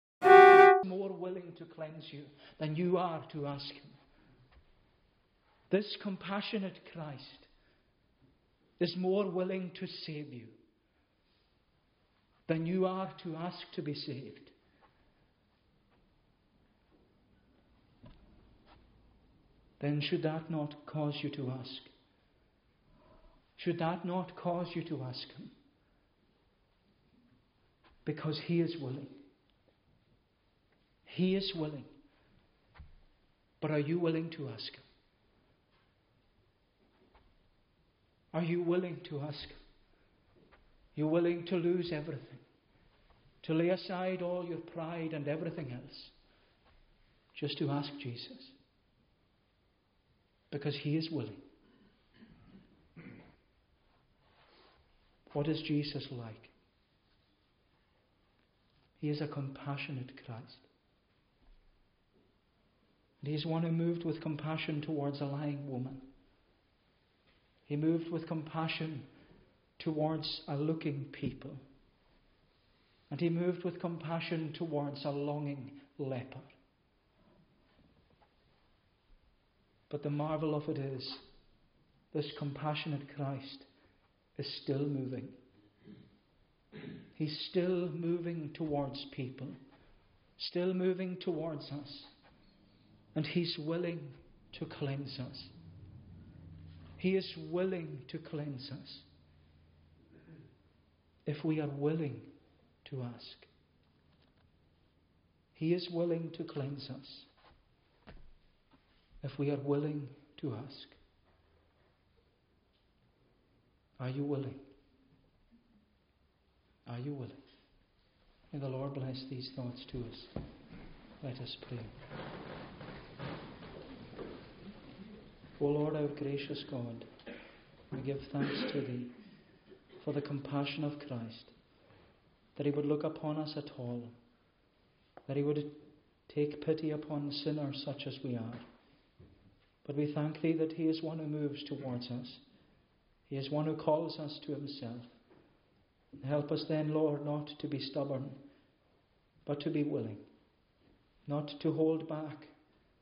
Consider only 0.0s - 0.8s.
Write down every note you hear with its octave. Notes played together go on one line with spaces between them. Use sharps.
F#4 G4